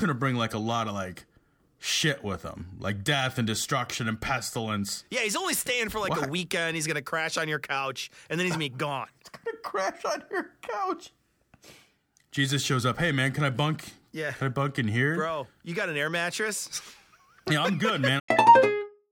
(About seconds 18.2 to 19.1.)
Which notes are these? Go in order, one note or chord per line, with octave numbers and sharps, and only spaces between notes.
E5
A5
A#5
C5
G#4